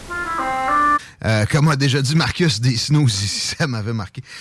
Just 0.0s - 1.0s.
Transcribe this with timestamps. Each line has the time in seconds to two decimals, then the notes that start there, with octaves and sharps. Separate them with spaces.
0.10 F4
0.25 E4
0.39 C4
0.69 D4